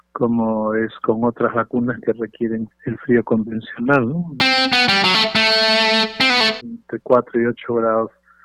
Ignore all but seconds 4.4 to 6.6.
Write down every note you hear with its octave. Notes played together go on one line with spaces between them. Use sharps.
C4
B3
G3
F#3
A3
A3
C4
B3
A3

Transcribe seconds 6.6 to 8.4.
de 4 y 8 grados